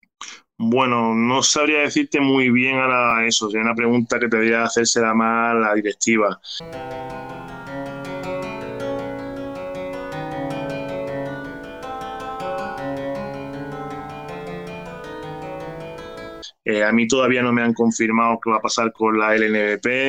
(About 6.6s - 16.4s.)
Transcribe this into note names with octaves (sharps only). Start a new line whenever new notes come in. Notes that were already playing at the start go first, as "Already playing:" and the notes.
Already playing: E3
C3
C3
G#3
F3
A#3
C#3
A#3
F#3
F#3
A3
B2
C#4
F#3
E4
C#4
F#3
F#3
B3
D#3
C#3
A3
A3
F#3
C#3
D4
E3
A3
C4
A3
C4
F#3
G#3
C#3
C#3
G#3
A3
D3
C4
D3
A3
F3
F3
A3
B3
D#4
D#3
F#3
E3
A3
E4
E4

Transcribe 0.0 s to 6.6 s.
Bueno, no sabría decirte muy bien ahora eso. Sería una pregunta que debería hacérsela más la directiva.